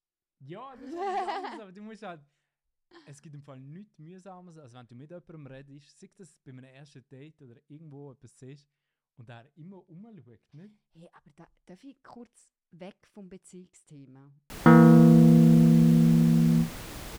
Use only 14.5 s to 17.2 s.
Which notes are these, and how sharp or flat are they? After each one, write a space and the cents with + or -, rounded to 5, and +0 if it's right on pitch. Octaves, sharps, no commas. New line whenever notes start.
E3 +0 A#3 +0